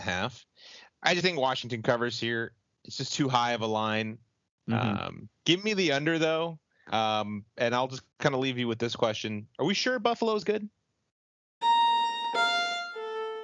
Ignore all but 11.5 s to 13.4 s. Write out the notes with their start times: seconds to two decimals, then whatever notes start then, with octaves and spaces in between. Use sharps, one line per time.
11.62 A#5
12.35 F5
12.95 A4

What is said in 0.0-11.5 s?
a half. I just think Washington covers here. It's just too high of a line. Mm-hmm. Um, give me the under though. Um, and I'll just kind of leave you with this question: Are we sure Buffalo's good?